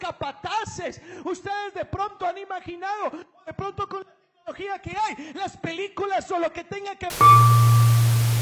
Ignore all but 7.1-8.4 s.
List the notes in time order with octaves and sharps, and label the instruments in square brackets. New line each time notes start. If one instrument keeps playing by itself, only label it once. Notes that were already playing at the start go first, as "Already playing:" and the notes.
[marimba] A#2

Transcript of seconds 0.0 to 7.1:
capataces. Ustedes de pronto han imaginado, de pronto con que hay, las películas o lo que tenga que